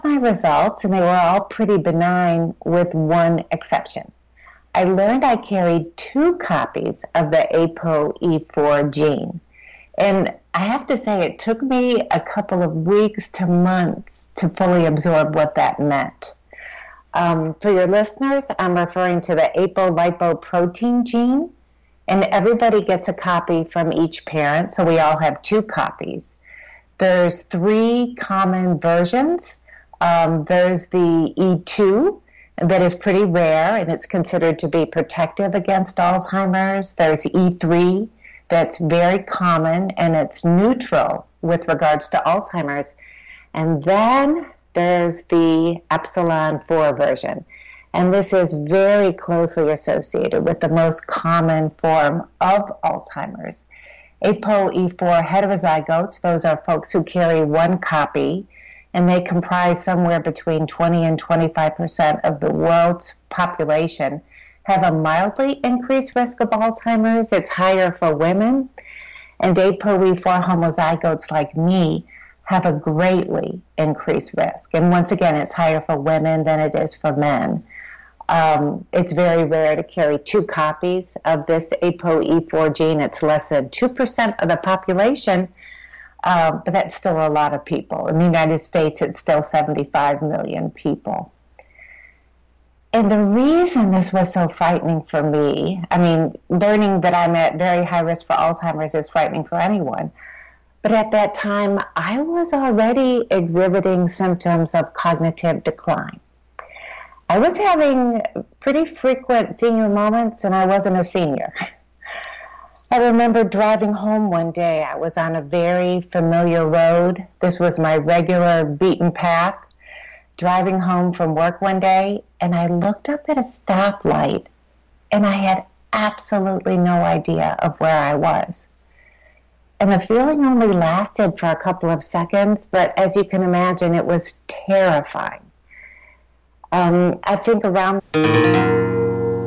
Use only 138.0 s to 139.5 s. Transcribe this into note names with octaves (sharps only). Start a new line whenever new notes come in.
D#3
A2
A#2
F3
F#2